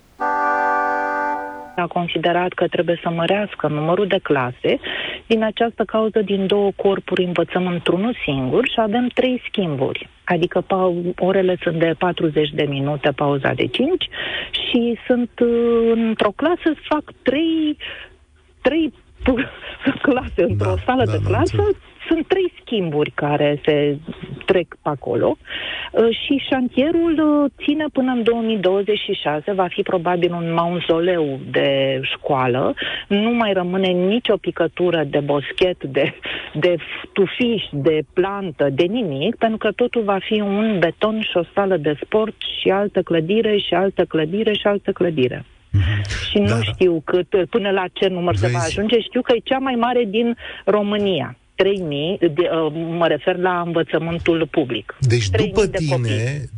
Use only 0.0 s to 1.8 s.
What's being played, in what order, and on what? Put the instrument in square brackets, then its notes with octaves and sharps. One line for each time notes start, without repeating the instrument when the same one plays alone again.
[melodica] B3 D4 G4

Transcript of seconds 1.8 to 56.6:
a considerat că trebuie să mărească numărul de clase. Din această cauză, din două corpuri învățăm într-unul singur și avem trei schimburi. Adică pau- orele sunt de 40 de minute, pauza de 5 și sunt uh, într-o clasă, fac 3, 3 clase într-o da, sală da, de clasă, da, sunt trei schimburi care se trec pe acolo uh, și șantierul uh, ține până în 2026, va fi probabil un mauzoleu de școală, nu mai rămâne nicio picătură de boschet, de, de tufiș, de plantă, de nimic, pentru că totul va fi un beton și o sală de sport și altă clădire și altă clădire și altă clădire. Mm-hmm. Și nu Dar, știu cât, până la ce număr vezi? se va ajunge, știu că e cea mai mare din România. 3.000, de, uh, mă refer la învățământul public. Deci după de tine, copii.